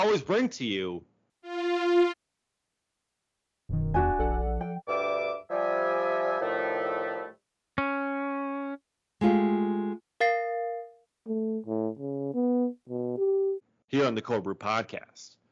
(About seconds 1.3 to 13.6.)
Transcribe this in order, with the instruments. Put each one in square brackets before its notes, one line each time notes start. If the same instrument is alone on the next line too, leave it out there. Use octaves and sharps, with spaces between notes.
[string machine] F4
[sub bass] D1 [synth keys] F#2 B2 D#3
[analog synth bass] E2 [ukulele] D4 F#4 G#5
[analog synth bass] A#1 [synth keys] A4 D5 F#5
[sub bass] F3
[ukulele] G5
[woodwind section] D2 G2 G3 E5 D6
F3 G3 E5 G#5
A2 D#3 F3 G3 A3
[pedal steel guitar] C#4
[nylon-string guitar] G#3 A3 F4 G4
[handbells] A#4 F5 A6 C7
[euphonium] A3
A2
C#3
B3
B2
G4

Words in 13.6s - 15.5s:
here on the Cold Brew Podcast.